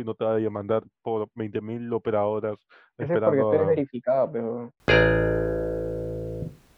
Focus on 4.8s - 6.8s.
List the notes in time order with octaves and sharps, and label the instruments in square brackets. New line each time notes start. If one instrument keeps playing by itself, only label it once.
[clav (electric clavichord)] A1 G#4 D5 A#5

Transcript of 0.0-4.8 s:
y no te va a mandar por 20.000 operadoras Ese es porque esperando tú eres verificado, pero